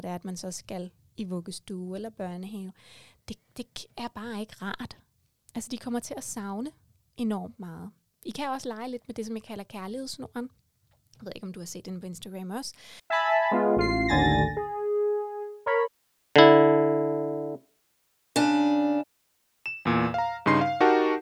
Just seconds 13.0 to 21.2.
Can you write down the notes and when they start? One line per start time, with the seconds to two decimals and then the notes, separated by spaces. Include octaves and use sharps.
13.10 E5 G#5 A5 B5
13.51 G#3 B3 F4
13.76 A1 F4 C7
14.08 A1 D#2 D3 G#5 A6 A#6
14.57 G#4
15.66 A#4 C#5 B5
16.36 D3 E4
18.36 C#3 D4
19.66 E7
19.85 E2 A#2
20.14 F5 A#5
20.46 G2 C#3 D#4 C6 C7
20.61 F5
20.80 D#4 F#4 G4 A#4 F#5 A5